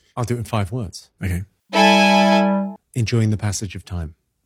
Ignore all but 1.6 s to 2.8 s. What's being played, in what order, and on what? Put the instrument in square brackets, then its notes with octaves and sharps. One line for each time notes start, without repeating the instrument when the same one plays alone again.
[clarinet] G3 [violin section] E4 A4 G#5